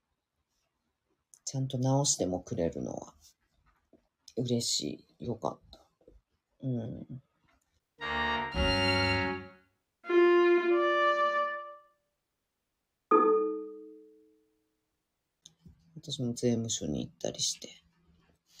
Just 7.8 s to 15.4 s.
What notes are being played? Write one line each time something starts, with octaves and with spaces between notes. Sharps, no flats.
D2 A#3 A#5
D2 G2 F#3 C#4 F6
F4
D5
D#4 A4 D#6